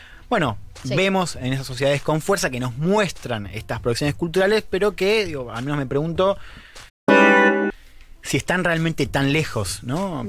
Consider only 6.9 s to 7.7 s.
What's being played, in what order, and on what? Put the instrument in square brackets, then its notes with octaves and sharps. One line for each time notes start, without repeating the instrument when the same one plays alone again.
[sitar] G3 [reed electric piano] G#3 D#4 E4 [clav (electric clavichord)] C#4 [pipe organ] B4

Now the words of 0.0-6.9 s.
bueno, Sí. vemos en esas sociedades con fuerza que nos muestran estas producciones culturales, pero que, digo, al menos me pregunto